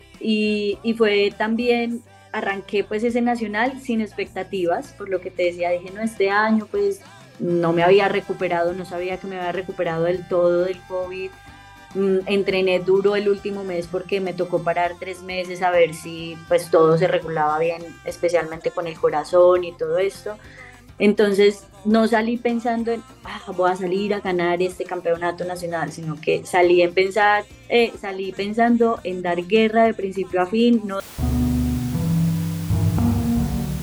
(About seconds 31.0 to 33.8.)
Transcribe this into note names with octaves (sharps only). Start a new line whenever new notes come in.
D2 B2 B3
G2 E3
G2 A#2 D#3 E3
D2 F3 A#3
C2 D3 F#3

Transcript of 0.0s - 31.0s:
Y, y fue también arranqué pues ese nacional sin expectativas, por lo que te decía, dije, no, este año pues no me había recuperado, no sabía que me había recuperado del todo del COVID. Mm, entrené duro el último mes porque me tocó parar tres meses a ver si pues todo se regulaba bien, especialmente con el corazón y todo esto. Entonces no salí pensando en, ah, voy a salir a ganar este campeonato nacional, sino que salí, en pensar, eh, salí pensando en dar guerra de principio a fin, no